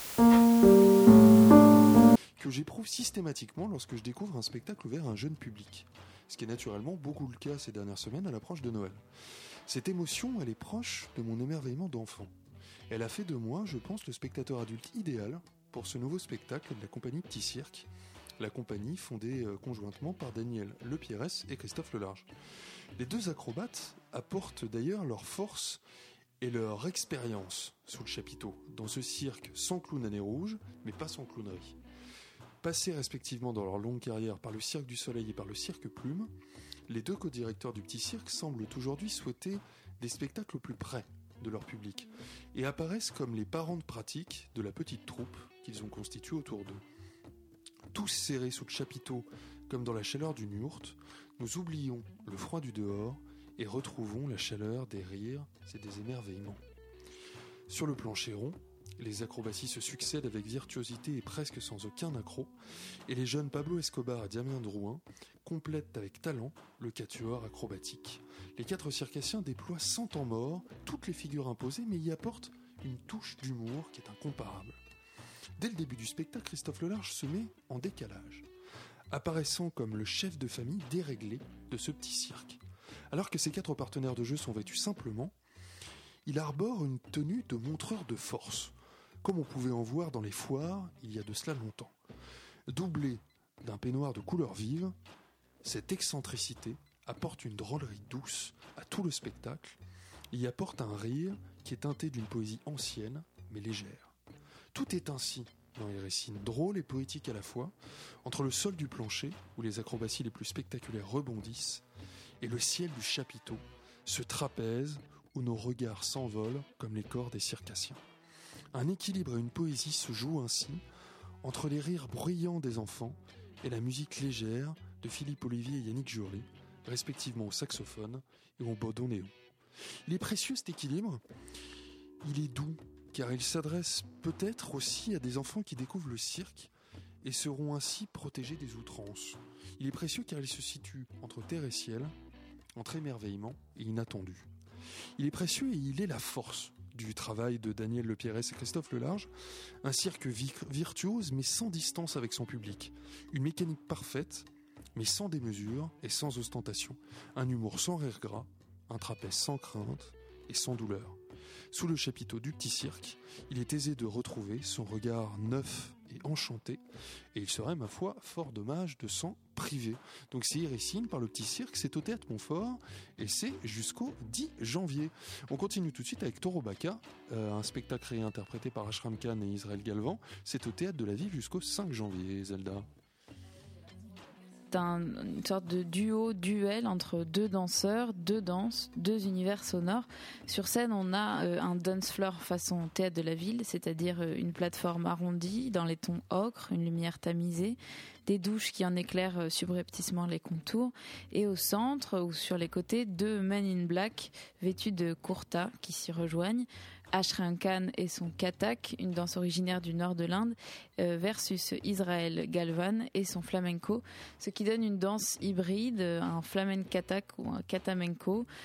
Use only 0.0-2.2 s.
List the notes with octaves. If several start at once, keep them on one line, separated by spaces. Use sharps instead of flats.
A#3
G3
A2
D4
A#3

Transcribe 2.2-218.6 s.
que j'éprouve systématiquement lorsque je découvre un spectacle ouvert à un jeune public. Ce qui est naturellement beaucoup le cas ces dernières semaines à l'approche de Noël. Cette émotion, elle est proche de mon émerveillement d'enfant. Elle a fait de moi, je pense, le spectateur adulte idéal pour ce nouveau spectacle de la compagnie Petit Cirque, la compagnie fondée euh, conjointement par Daniel Lepierres et Christophe Lelarge. Les deux acrobates apportent d'ailleurs leur force et leur expérience sous le chapiteau dans ce cirque sans clown à nez rouge, mais pas sans clownerie. Passés respectivement dans leur longue carrière par le Cirque du Soleil et par le Cirque Plume, les deux co-directeurs du Petit Cirque semblent aujourd'hui souhaiter des spectacles au plus près de leur public et apparaissent comme les parents de pratique de la petite troupe qu'ils ont constituée autour d'eux. Tous serrés sous le chapiteau comme dans la chaleur d'une yourte, nous oublions le froid du dehors et retrouvons la chaleur des rires et des émerveillements. Sur le plancher rond, les acrobaties se succèdent avec virtuosité et presque sans aucun accro, et les jeunes Pablo Escobar et Damien Drouin complètent avec talent le quatuor acrobatique. Les quatre circassiens déploient sans temps mort toutes les figures imposées, mais y apportent une touche d'humour qui est incomparable. Dès le début du spectacle, Christophe Lelarge se met en décalage, apparaissant comme le chef de famille déréglé de ce petit cirque. Alors que ses quatre partenaires de jeu sont vêtus simplement, il arbore une tenue de montreur de force, comme on pouvait en voir dans les foires il y a de cela longtemps. Doublé d'un peignoir de couleur vive, cette excentricité apporte une drôlerie douce à tout le spectacle y apporte un rire qui est teinté d'une poésie ancienne mais légère. Tout est ainsi dans les récits drôles et poétiques à la fois, entre le sol du plancher, où les acrobaties les plus spectaculaires rebondissent, et le ciel du chapiteau, ce trapèze où nos regards s'envolent comme les corps des circassiens. Un équilibre et une poésie se jouent ainsi entre les rires bruyants des enfants et la musique légère de Philippe Olivier et Yannick Jourlet, respectivement au saxophone et au néon. Il est précieux cet équilibre, il est doux, car il s'adresse peut-être aussi à des enfants qui découvrent le cirque et seront ainsi protégés des outrances. Il est précieux car il se situe entre terre et ciel, entre émerveillement et inattendu. Il est précieux et il est la force du travail de Daniel Lepierres et Christophe Lelarge, un cirque virtuose mais sans distance avec son public, une mécanique parfaite mais sans démesure et sans ostentation, un humour sans rire gras, un trapèze sans crainte sans douleur. Sous le chapiteau du petit cirque, il est aisé de retrouver son regard neuf et enchanté, et il serait, ma foi, fort dommage de s'en priver. Donc c'est Irissine par le petit cirque, c'est au théâtre Montfort, et c'est jusqu'au 10 janvier. On continue tout de suite avec Toro Baka, euh, un spectacle réinterprété par Ashram Khan et Israël Galvan. C'est au théâtre de la Ville jusqu'au 5 janvier, Zelda une sorte de duo, duel entre deux danseurs, deux danses, deux univers sonores. Sur scène, on a euh, un dance floor façon théâtre de la ville, c'est-à-dire euh, une plateforme arrondie dans les tons ocre, une lumière tamisée, des douches qui en éclairent euh, subrepticement les contours, et au centre ou sur les côtés, deux men in black vêtus de kurta qui s'y rejoignent, Ashram Khan et son katak, une danse originaire du nord de l'Inde, euh, versus Israël Galvan et son flamenco, ce qui donne une danse hybride, un flamenco katak ou un katamenko,